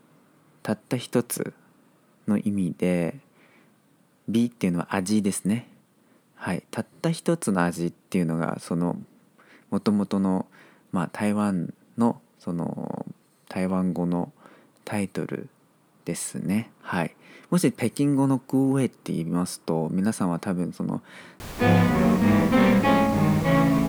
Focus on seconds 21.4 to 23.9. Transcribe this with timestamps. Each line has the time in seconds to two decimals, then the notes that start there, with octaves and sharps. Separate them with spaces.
21.59 G#2 F3 G#3 B3
21.90 D#2 C#3 F#3
22.21 G#2 E3 G3 A#3
22.52 B2 G3 A#3 C4
22.82 A2 F3 G#3 C#4
23.13 G2 D#3 G#3
23.44 D2 C#3 E3 C#4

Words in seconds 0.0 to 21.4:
たった一つの意味で「美」っていうのは味ですね。はいたった一つの味っていうのがそのもともとの、まあ、台湾のその台湾語のタイトルですね。はい。もし北京語のグーウェイって言いますと皆さんは多分その